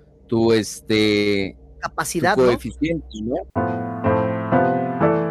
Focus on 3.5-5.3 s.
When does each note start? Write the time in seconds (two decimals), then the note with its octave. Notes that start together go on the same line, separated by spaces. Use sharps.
3.56 A2 F3 B3 F4
4.04 A2 F3 A3 C4
4.52 C3 F3 B3 F4 B4
5.00 E3 A3 E4 A4 D5